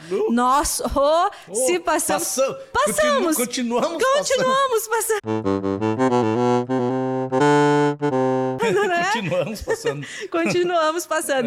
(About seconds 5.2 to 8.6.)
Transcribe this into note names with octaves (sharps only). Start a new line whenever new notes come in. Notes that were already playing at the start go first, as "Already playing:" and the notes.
A2
G2
G2
A2
C3
B2
A2
B2
C3
B2
C3
C3
D3
D3
C3